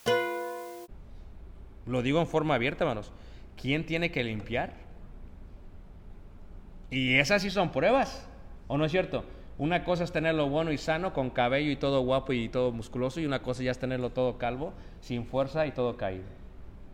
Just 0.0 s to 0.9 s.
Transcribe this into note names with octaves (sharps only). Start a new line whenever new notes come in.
F4 B4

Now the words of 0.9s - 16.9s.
Lo digo en forma abierta, hermanos. ¿Quién tiene que limpiar? Y esas sí son pruebas, ¿o no es cierto? Una cosa es tenerlo bueno y sano, con cabello y todo guapo y todo musculoso, y una cosa ya es tenerlo todo calvo, sin fuerza y todo caído.